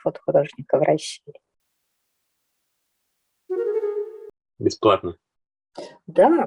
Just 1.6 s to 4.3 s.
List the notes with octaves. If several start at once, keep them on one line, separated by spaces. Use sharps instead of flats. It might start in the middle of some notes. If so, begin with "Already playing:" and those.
F#4
A#4
G#4
A4
G#4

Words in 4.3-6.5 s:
Бесплатно? Да,